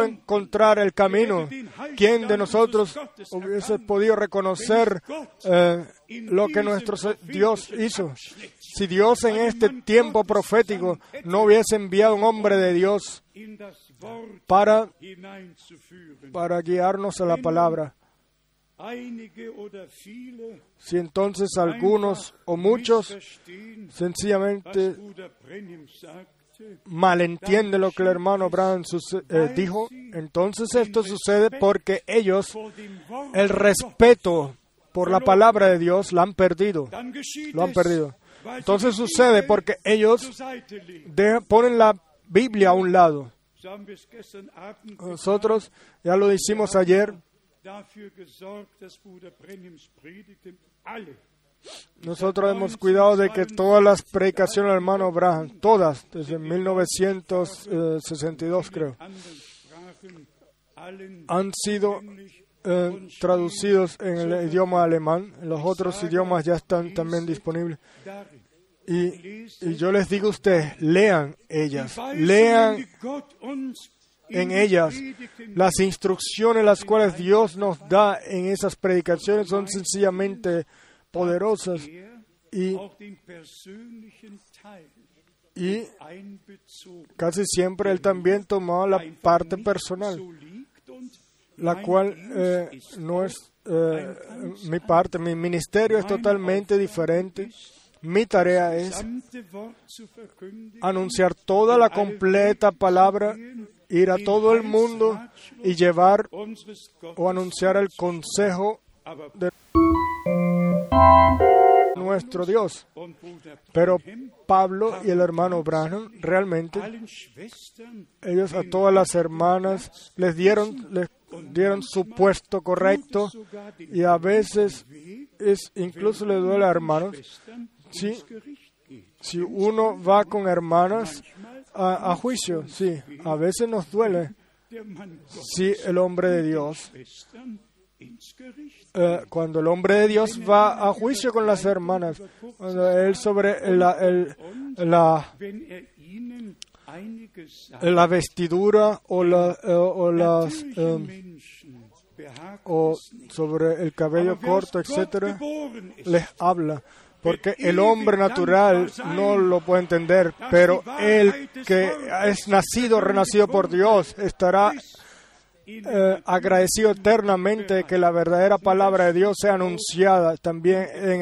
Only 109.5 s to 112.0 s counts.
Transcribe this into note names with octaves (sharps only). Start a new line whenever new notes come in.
D#2 E4 C#6
B5
F3 C5 D5
E2 C4 E5 G5 B5 C6
F#4 G4 A#4 C5 F5 F#5